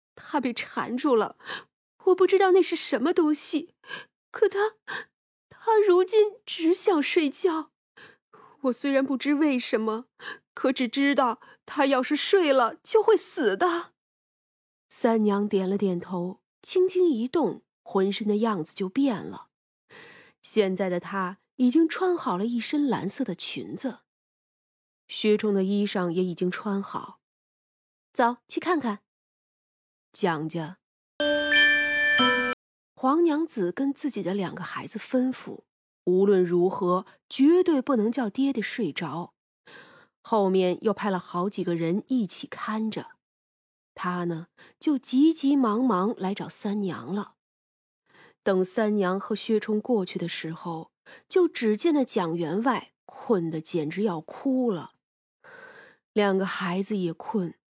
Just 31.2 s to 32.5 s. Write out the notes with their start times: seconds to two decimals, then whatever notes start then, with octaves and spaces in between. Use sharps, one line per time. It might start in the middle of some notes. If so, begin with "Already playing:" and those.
Already playing: D4 G6 G7
31.52 A6 D7 G7
32.18 B3 E6 A6 G7